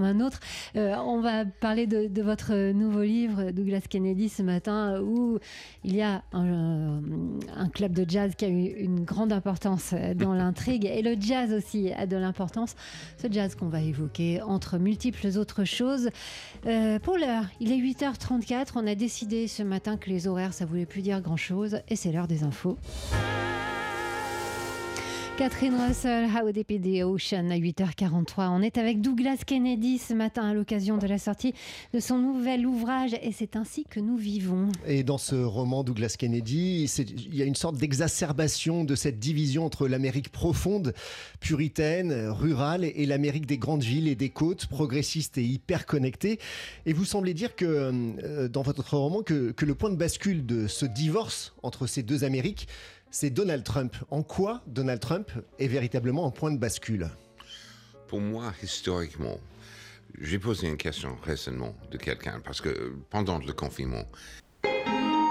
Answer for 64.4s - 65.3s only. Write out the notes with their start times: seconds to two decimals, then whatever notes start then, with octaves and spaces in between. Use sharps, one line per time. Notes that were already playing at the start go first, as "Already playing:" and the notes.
64.64 G#4 C5 G#5
64.86 A3 C4 A#5
65.02 D#4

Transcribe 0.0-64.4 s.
un autre. Euh, on va parler de, de, votre nouveau livre, Douglas Kennedy, ce matin, où il y a un, un club de jazz qui a eu une grande importance dans l'intrigue, et le jazz aussi a de l'importance. Ce jazz qu'on va évoquer entre multiples autres choses. Euh, pour l'heure, il est 8h34. On a décidé ce matin que les horaires, ça voulait plus dire grand-chose, et c'est l'heure des infos. Catherine Russell, How Deep the Ocean à 8h43. On est avec Douglas Kennedy ce matin à l'occasion de la sortie de son nouvel ouvrage et c'est ainsi que nous vivons. Et dans ce roman Douglas Kennedy, il y a une sorte d'exacerbation de cette division entre l'Amérique profonde, puritaine, rurale et l'Amérique des grandes villes et des côtes, progressiste et hyper connectée. Et vous semblez dire que euh, dans votre roman que le point de bascule de ce divorce entre ces deux Amériques, c'est Donald Trump. En quoi Donald Trump est véritablement un point de bascule Pour moi, historiquement, j'ai posé une question récemment de quelqu'un, parce que pendant le confinement,